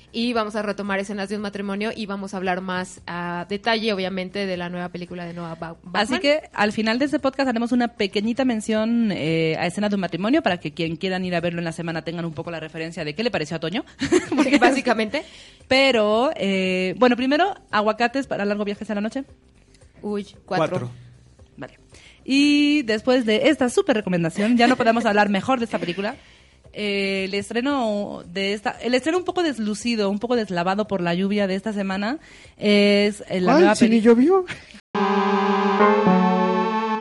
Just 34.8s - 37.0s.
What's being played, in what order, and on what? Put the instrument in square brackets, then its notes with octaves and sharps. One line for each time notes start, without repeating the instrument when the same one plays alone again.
[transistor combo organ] G3 G#3
[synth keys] G#3 C5 [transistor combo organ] A3
[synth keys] F#3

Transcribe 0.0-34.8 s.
Y vamos a retomar escenas de un matrimonio y vamos a hablar más a detalle, obviamente, de la nueva película de Noah Bau- Baumbach. Así que al final de este podcast haremos una pequeñita mención eh, a escenas de un matrimonio para que quien quieran ir a verlo en la semana tengan un poco la referencia de qué le pareció a Toño. Porque- básicamente. Pero, eh, bueno, primero, aguacates para largo viajes a la noche. Uy, cuatro. Cuatro. Vale. Y después de esta súper recomendación, ya no podemos hablar mejor de esta película. Eh, el estreno de esta, el estreno un poco deslucido, un poco deslavado por la lluvia de esta semana es eh, la Ay, nueva si ni llovió.